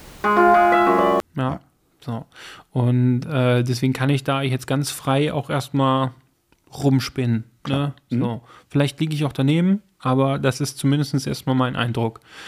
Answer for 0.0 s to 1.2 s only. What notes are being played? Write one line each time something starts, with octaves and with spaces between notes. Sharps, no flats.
G#3
F4
G#3
E5
F#2
D5